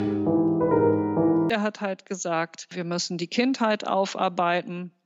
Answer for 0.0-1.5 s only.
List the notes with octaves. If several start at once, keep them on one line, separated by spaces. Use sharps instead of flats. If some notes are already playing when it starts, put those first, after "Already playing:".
Already playing: G#2 G4
E3
B4
G#2 A#4
E3